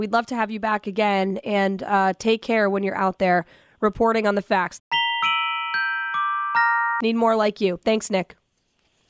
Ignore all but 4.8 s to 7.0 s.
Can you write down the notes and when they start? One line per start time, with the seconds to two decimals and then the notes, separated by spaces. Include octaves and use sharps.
4.92 A#5 B6 F7 G7
5.22 E6 D7 D#7 F#7
5.74 G6
6.14 D6
6.55 A#5 F6 A#6